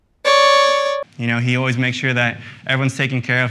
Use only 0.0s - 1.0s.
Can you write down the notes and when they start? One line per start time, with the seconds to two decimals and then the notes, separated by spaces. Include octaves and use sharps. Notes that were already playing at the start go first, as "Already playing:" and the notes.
0.25 C#5 D5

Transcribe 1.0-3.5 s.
You know, he always makes sure that everyone's taken care of.